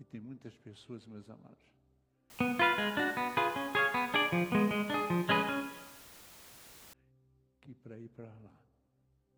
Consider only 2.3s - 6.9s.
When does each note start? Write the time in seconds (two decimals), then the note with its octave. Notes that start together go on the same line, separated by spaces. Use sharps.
2.40 B3
2.59 F4 B4 F5
2.78 G#3
2.97 D4 F#4
3.17 B3
3.37 F4 G#4 B4
3.56 C#4
3.75 G#4 C#5 F5
3.94 B3
4.14 D4 G#4 D5
4.32 F3
4.52 G#3 B3
4.71 G#3
4.90 D4 G#4
5.10 F3
5.29 G#3 C#4 G#4 B4
5.49 C#4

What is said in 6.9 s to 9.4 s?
que para ir para lá